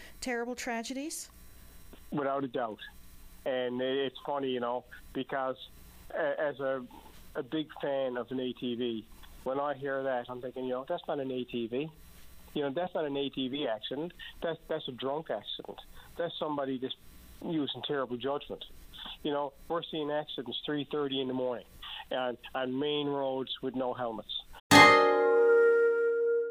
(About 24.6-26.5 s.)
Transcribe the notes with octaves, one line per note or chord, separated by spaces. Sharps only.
D4 F#4 A#4 C5 D#5 G#5 C6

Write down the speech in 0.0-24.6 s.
terrible tragedies? Without a doubt. And it's funny, you know, because as a, a big fan of an ATV, when I hear that, I'm thinking, you know, that's not an ATV. You know, that's not an ATV accident. That's that's a drunk accident. That's somebody just using terrible judgment. You know, we're seeing accidents 3:30 in the morning and on main roads with no helmets.